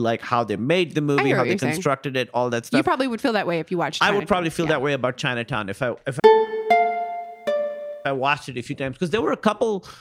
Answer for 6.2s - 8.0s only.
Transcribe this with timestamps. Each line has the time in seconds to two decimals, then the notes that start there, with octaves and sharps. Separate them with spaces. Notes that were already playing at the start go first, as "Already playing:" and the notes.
6.24 A4
6.70 F5
7.47 D5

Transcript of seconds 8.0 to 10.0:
I watched it a few times because there were a couple